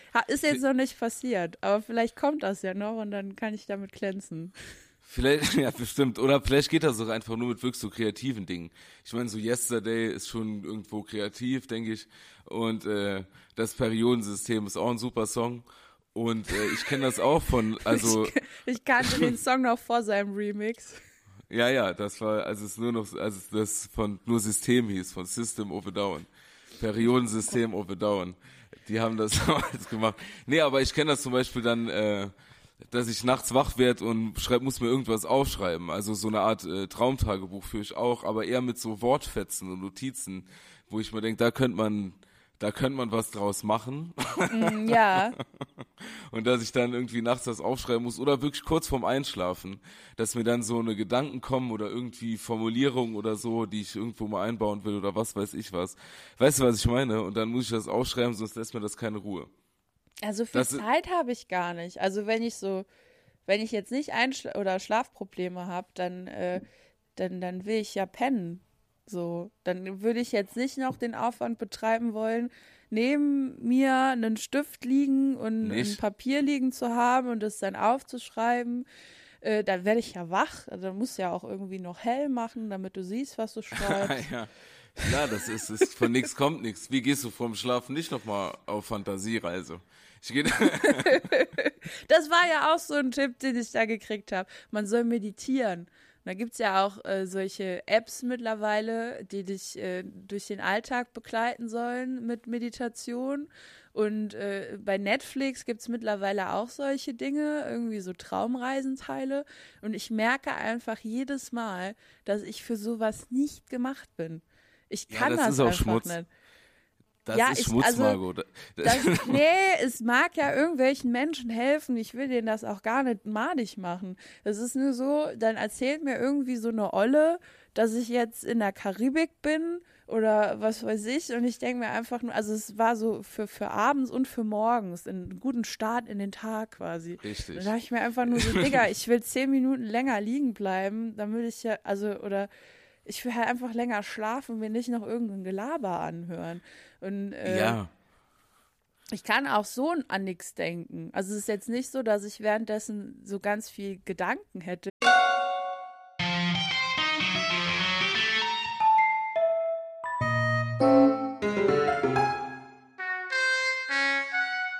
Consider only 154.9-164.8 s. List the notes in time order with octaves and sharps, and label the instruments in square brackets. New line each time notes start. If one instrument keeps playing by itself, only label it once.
[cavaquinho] C#5 F5 F#5
[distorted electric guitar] F3
G5
C5
D#4
F#3
E5
F3
F2
F#3
G4
A3
A#5
[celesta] A5
C7
E5
[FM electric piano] B5 A6
[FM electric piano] A#2 [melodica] D#5
[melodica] A3 C4 [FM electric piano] C#4 C5
[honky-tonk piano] G#3
G3
D3
F5
C3
G#5
[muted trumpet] F#4
C5
C#4
F#5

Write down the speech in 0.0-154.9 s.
Ist jetzt noch nicht passiert, aber vielleicht kommt das ja noch und dann kann ich damit glänzen. Vielleicht, ja, bestimmt. Oder vielleicht geht das auch einfach nur mit wirklich so kreativen Dingen. Ich meine, so Yesterday ist schon irgendwo kreativ, denke ich. Und äh, das Periodensystem ist auch ein super Song. Und äh, ich kenne das auch von, also. Ich, ich kannte den Song noch vor seinem Remix. Ja, ja, das war, als es nur noch, als es das von nur System hieß, von System of a Down. Periodensystem of a Down. Die haben das damals gemacht. Nee, aber ich kenne das zum Beispiel dann, äh, dass ich nachts wach werde und schreib, muss mir irgendwas aufschreiben. Also so eine Art äh, Traumtagebuch führe ich auch, aber eher mit so Wortfetzen und Notizen, wo ich mir denke, da könnte man, da könnte man was draus machen. Mm, ja. und dass ich dann irgendwie nachts das aufschreiben muss oder wirklich kurz vorm Einschlafen, dass mir dann so eine Gedanken kommen oder irgendwie Formulierungen oder so, die ich irgendwo mal einbauen will oder was weiß ich was. Weißt du, was ich meine? Und dann muss ich das aufschreiben, sonst lässt mir das keine Ruhe. Also viel das Zeit habe ich gar nicht. Also wenn ich so, wenn ich jetzt nicht Einschla oder Schlafprobleme habe, dann, äh, dann, dann will ich ja pennen. So, dann würde ich jetzt nicht noch den Aufwand betreiben wollen, neben mir einen Stift liegen und nicht. ein Papier liegen zu haben und es dann aufzuschreiben äh, dann werde ich ja wach. Also, dann musst du ja auch irgendwie noch hell machen, damit du siehst, was du schreibst. ja. Ja, das ist, ist von nichts kommt nichts. Wie gehst du vorm Schlafen nicht nochmal auf Fantasiereise? Ich gehe. das war ja auch so ein Tipp, den ich da gekriegt habe. Man soll meditieren. da gibt's ja auch äh, solche Apps mittlerweile, die dich äh, durch den Alltag begleiten sollen mit Meditation. Und äh, bei Netflix gibt's mittlerweile auch solche Dinge, irgendwie so Traumreisenteile. Und ich merke einfach jedes Mal, dass ich für sowas nicht gemacht bin. Ich kann ja, das, das ist auch einfach Schmutz. nicht. Das Ja, ist ich- Schmutz, also, Margot. Das, nee, es mag ja irgendwelchen Menschen helfen. Ich will denen das auch gar nicht madig machen. Das ist nur so, dann erzählt mir irgendwie so eine Olle, dass ich jetzt in der Karibik bin oder was weiß ich. Und ich denke mir einfach nur, also es war so für, für abends und für morgens, einen guten Start in den Tag quasi. Richtig. Da dachte ich mir einfach nur so, Digga, ich will zehn Minuten länger liegen bleiben, damit ich ja, also, oder ich will halt einfach länger schlafen, mir nicht noch irgendein Gelaber anhören. Und äh, ja. ich kann auch so an nichts denken. Also es ist jetzt nicht so, dass ich währenddessen so ganz viel Gedanken hätte.